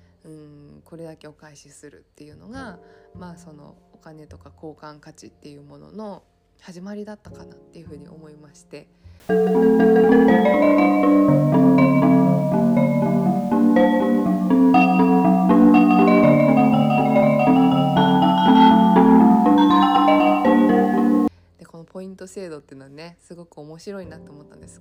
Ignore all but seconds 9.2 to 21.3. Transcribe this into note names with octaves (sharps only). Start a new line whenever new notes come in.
F#3 A4
A4
A3 C4
A4
F#3 A4
A4
A3
C4 A#4
G3 C5
D5
D4
D#5
G3 D#5
D4
D3
F#3 C4
D3 D#5
F#3 C4
D3
F#3 A#3
D3 D5
F#3 A#3
G3
A#3 D4
G3 C5
A#3 D4
F#3
C4
F#3 F#5
C4
F#3
A#3 D4
F#3 F#5
F#5
A#3 D4
D#5
D3 D5
D#5
A3 C4
F#5
D3 G5
F#5
A3 C4
D5
D5
D3 D#5
F#5
F#3 C4
G5
D3 G5
F#3 C4 A5
F#3 G5
A5
A3 C4
A5
F#3
A3 C4
G3
D4
A#5
G3 C6
G5
D4 G5
D#5
G3 F#5
A#3 D4 C5
G3 A#4
A#3 D4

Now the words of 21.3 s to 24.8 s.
でこのポイント制度っていうのはねすごく面白いなと思ったんです。